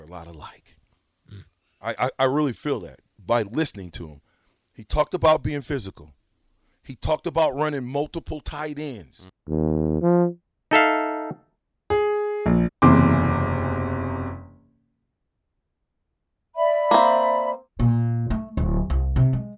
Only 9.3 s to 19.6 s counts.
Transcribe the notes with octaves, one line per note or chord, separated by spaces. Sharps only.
D#2
F3
D#4 A4 E5 F5
G#4
A#1
F#1 E2 C3 E3 C6 D6
D5 E5 B5
A#3 C4
A#2
A3
D1
C2
C3
G#3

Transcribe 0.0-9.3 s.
a lot alike. Mm. I, I I really feel that by listening to him. He talked about being physical. He talked about running multiple tight ends.